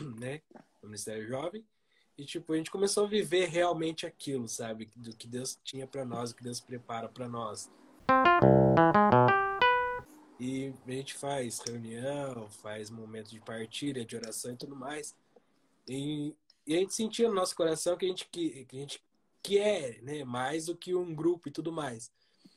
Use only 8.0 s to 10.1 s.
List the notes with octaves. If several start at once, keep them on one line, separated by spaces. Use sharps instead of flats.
C4
F4
C2
E3
G#3
B2
G4
B4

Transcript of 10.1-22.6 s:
E a gente faz reunião, faz momentos de partilha, de oração e tudo mais. E, e a gente sentia no nosso coração que a gente, que, que a gente quer né, mais do que um grupo e tudo mais.